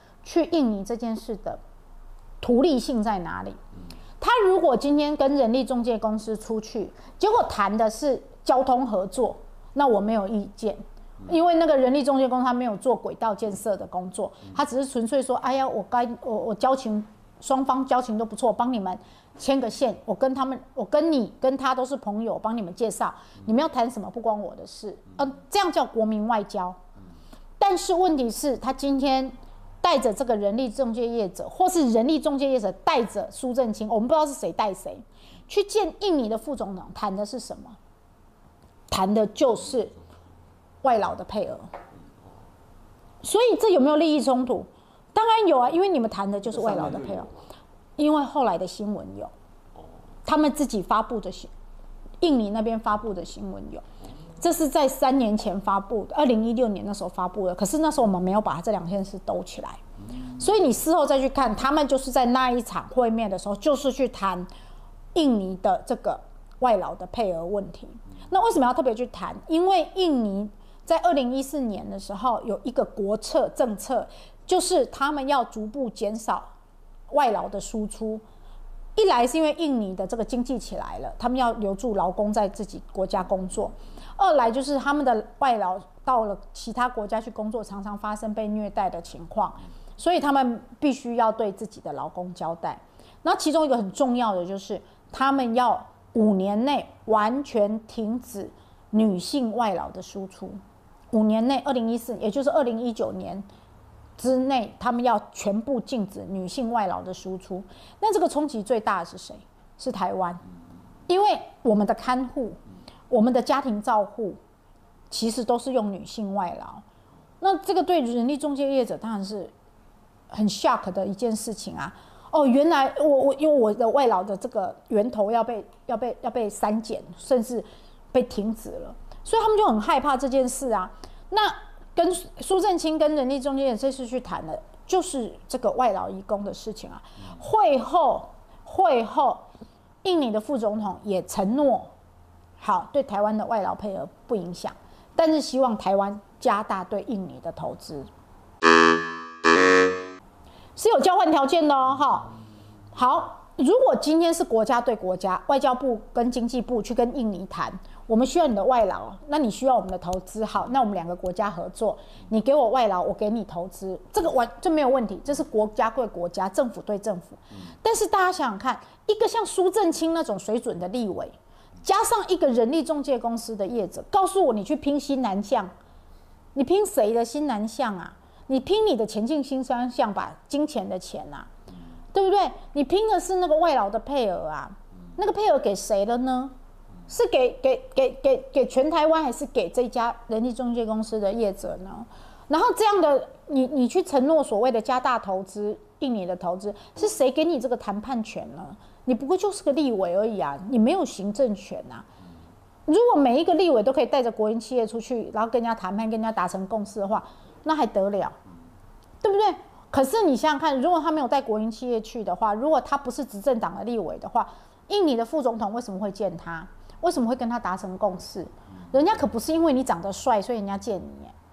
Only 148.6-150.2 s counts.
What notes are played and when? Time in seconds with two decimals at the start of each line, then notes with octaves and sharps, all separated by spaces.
148.63 E2
149.44 E2
149.56 F#2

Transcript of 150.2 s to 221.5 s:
是有交换条件的哦。哈，好。如果今天是国家对国家，外交部跟经济部去跟印尼谈，我们需要你的外劳，那你需要我们的投资，好，那我们两个国家合作，你给我外劳，我给你投资，这个完就没有问题，这是国家对国家，政府对政府。但是大家想想看，一个像苏正清那种水准的立委，加上一个人力中介公司的业者，告诉我你去拼新南向，你拼谁的新南向啊？你拼你的前进新方向吧，金钱的钱啊。对不对？你拼的是那个外劳的配额啊，那个配额给谁了呢？是给给给给给全台湾，还是给这家人力中介公司的业者呢？然后这样的，你你去承诺所谓的加大投资，印尼的投资，是谁给你这个谈判权呢？你不过就是个立委而已啊，你没有行政权呐。如果每一个立委都可以带着国营企业出去，然后跟人家谈判，跟人家达成共识的话，那还得了？对不对？可是你想想看，如果他没有带国营企业去的话，如果他不是执政党的立委的话，印尼的副总统为什么会见他？为什么会跟他达成共识？人家可不是因为你长得帅，所以人家见你，